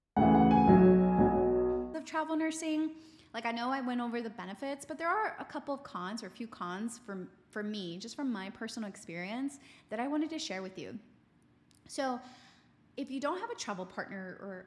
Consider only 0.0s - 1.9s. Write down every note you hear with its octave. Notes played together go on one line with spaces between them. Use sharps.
D2 C#3 E3 F#5
F#5
G#5
B1 B2 F#3
B1 B2 F#3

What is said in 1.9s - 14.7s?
of travel nursing. Like I know I went over the benefits, but there are a couple of cons or a few cons for for me, just from my personal experience, that I wanted to share with you. So, if you don't have a travel partner or